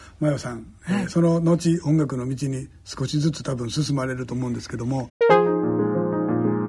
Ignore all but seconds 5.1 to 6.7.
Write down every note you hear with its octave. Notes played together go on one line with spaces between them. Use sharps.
A#4
F3 G#4 C5
D#4
A#2
G#3
F3
D#4
A#2
G#3